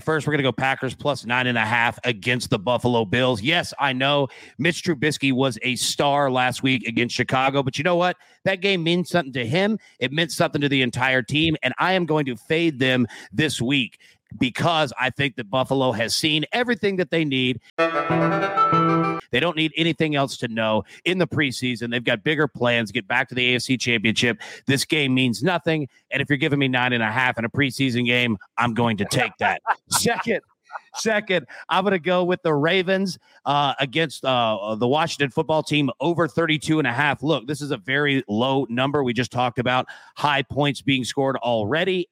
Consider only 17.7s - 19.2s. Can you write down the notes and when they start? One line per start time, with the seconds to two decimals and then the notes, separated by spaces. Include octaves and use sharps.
17.79 E3
17.94 D3
18.10 B2 E3
18.21 D3
18.31 G3
18.41 G3
18.57 A4
18.72 E3 A4
18.88 G4
19.04 G4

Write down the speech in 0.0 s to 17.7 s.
First, we're going to go Packers plus nine and a half against the Buffalo Bills. Yes, I know Mitch Trubisky was a star last week against Chicago, but you know what? That game means something to him. It meant something to the entire team, and I am going to fade them this week because I think that Buffalo has seen everything that they need.